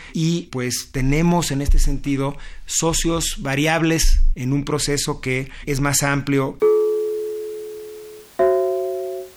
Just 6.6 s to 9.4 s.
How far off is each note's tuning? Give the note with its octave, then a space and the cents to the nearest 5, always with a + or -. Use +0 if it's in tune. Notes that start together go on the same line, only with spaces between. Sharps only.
F4 +0 A4 -45
F#4 +15 C5 +40 E5 +40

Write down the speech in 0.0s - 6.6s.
Y pues tenemos en este sentido socios variables en un proceso que es más amplio